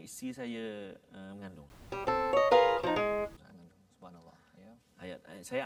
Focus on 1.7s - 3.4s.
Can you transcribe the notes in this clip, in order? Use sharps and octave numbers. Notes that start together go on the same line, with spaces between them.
G3
C4 A4
C#5 D#5
F4 G#4 A#4 B4 F5
F3 D#4
G#3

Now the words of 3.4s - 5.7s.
Ustaz. Subhanallah. Ya. Ayat, ayat saya